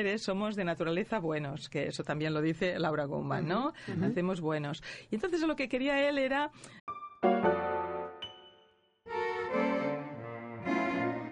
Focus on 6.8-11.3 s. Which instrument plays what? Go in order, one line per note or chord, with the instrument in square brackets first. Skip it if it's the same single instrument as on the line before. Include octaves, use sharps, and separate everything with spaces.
[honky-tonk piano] D6
G3 A#3 F4 F#4 C#5 F5
F2 F4 F#4 A4 D5 F#6
F#7
[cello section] F#4 A4 A#4
G3 A#3 C#4 A4 C5 D5
D3
A#2
F#3 A3 B3 C#4 E4 F4
A#2 D#4